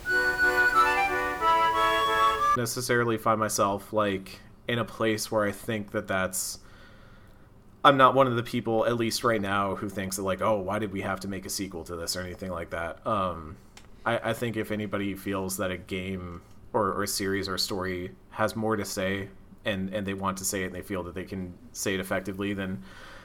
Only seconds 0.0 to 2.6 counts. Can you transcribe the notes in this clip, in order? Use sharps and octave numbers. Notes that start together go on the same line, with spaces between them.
D4 F#4 B4 F#6
D4 F#4 B4
D4 F#4 B4 E6
A5
G5
D4 F#4 B4
E4 A4 C#5 B5
E4 A4 C#5 C#6
E4 A4 C#5
C#5 D6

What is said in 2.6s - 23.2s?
necessarily find myself like in a place where I think that that's. I'm not one of the people, at least right now, who thinks that like, oh, why did we have to make a sequel to this or anything like that. Um, I, I think if anybody feels that a game or, or a series or a story has more to say and and they want to say it and they feel that they can say it effectively, then